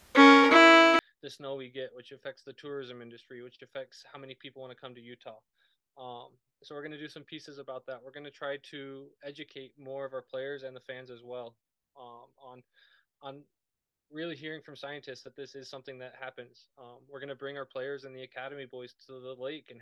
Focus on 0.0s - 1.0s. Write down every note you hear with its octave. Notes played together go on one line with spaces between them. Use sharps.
C#4 A#4
E4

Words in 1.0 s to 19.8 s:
the snow we get, which affects the tourism industry, which affects how many people want to come to Utah. Um, so we're going to do some pieces about that. We're going to try to educate more of our players and the fans as well um, on on really hearing from scientists that this is something that happens. Um, we're going to bring our players and the academy boys to the lake and